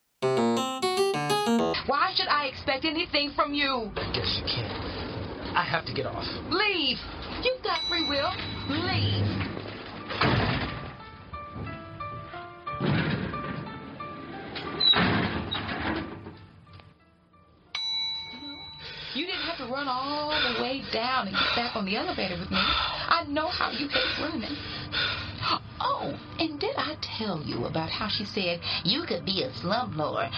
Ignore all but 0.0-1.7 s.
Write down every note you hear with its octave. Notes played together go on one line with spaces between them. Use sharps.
C3
A#2
C4
F#4
G4
D3
G#4
A#3
E2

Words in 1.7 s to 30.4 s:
Why should I expect anything from you? I guess you can't. I have to get off. Leave. You've got free will. Leave. You didn't have to run all the way down and get back on the elevator with me. I know how you hate running. Oh, and did I tell you about how she said, You could be a slumlord.